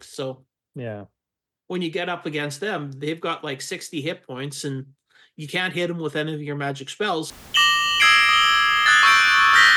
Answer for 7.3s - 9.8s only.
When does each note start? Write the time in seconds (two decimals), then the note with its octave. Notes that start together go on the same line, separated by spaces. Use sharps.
7.54 D6 A#6 E7 F#7 G7
8.00 D#6 E6 G#6 C7 D7
8.29 D#6 G7
8.86 D#6 F#6 G#6 A6
9.03 C#6 E6 G6 D7
9.53 D#6 F6 G6 A#6 B6 G7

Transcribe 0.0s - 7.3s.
So Yeah. when you get up against them, they've got like 60 hit points, and you can't hit them with any of your magic spells.